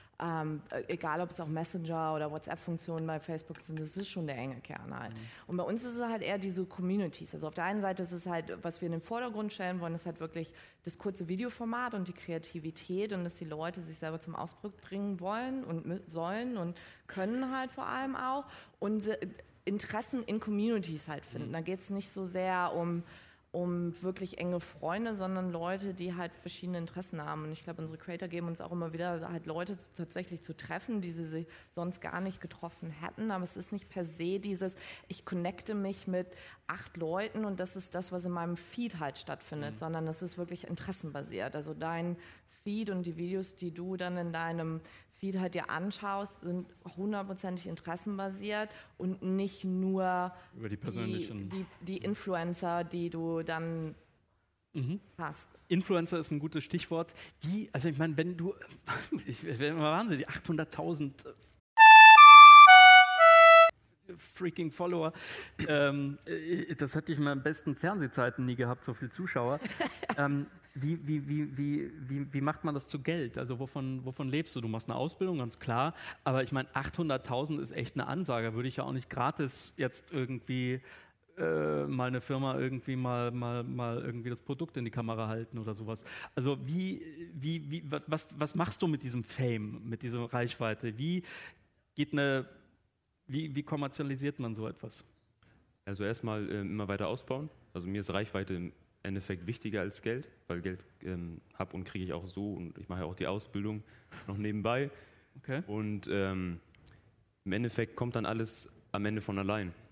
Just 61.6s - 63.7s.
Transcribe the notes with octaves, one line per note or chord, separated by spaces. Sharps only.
A5
D6
F#5
E5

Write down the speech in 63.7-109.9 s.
freaking Follower, ähm, äh, das hatte ich in meinen besten Fernsehzeiten nie gehabt, so viele Zuschauer. ähm, wie, wie, wie, wie, wie, wie macht man das zu Geld? Also wovon, wovon lebst du? Du machst eine Ausbildung, ganz klar, aber ich meine, 800.000 ist echt eine Ansage, würde ich ja auch nicht gratis jetzt irgendwie äh, mal eine Firma irgendwie mal, mal, mal irgendwie das Produkt in die Kamera halten oder sowas. Also wie, wie, wie, wa- was, was machst du mit diesem Fame, mit dieser Reichweite? Wie geht eine, wie, wie kommerzialisiert man so etwas? Also erstmal ähm, immer weiter ausbauen. Also mir ist Reichweite Endeffekt wichtiger als Geld, weil Geld ähm, habe und kriege ich auch so und ich mache ja auch die Ausbildung noch nebenbei. Okay. Und ähm, im Endeffekt kommt dann alles am Ende von allein.